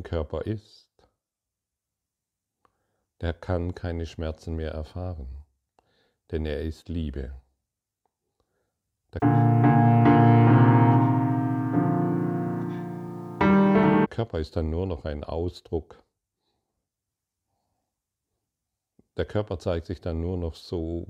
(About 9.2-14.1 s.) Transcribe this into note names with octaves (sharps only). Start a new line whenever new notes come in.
A#2 D3
A#2 D3
A#2 D3
C3 D#3
D3 F3
D#3 G3
A3
D#3 G3